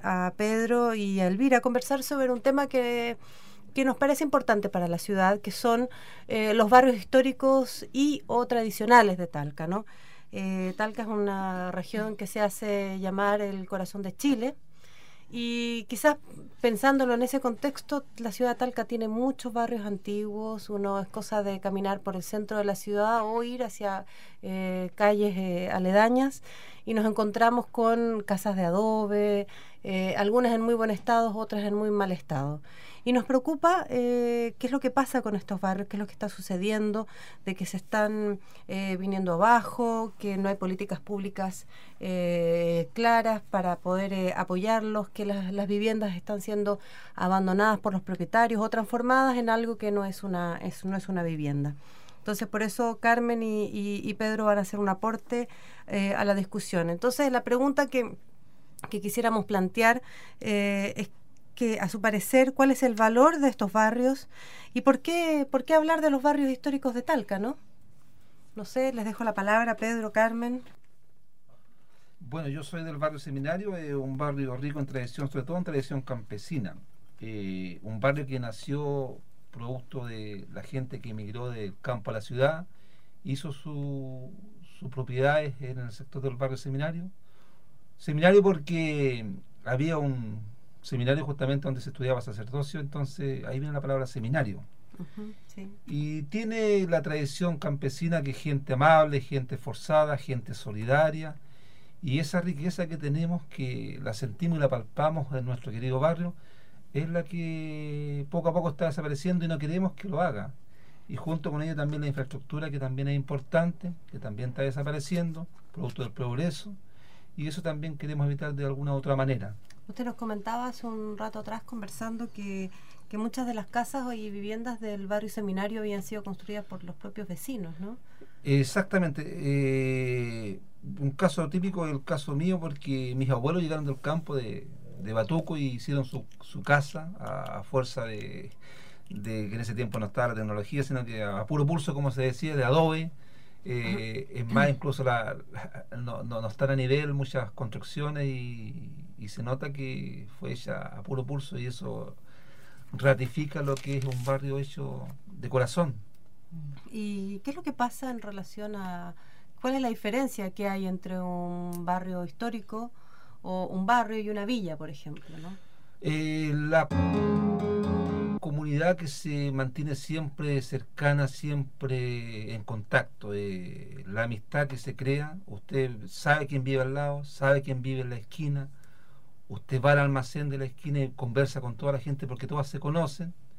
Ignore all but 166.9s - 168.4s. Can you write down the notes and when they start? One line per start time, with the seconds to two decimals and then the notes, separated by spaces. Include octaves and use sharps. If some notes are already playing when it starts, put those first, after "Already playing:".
166.91 F2 C#4
167.13 D#3 G#3
167.36 F2
167.59 D#3 G#3
167.83 F2 C#4
168.06 D#3 G#3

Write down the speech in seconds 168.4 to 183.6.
comunidad que se mantiene siempre cercana, siempre en contacto, eh, la amistad que se crea, usted sabe quién vive al lado, sabe quién vive en la esquina, usted va al almacén de la esquina y conversa con toda la gente porque todas se conocen.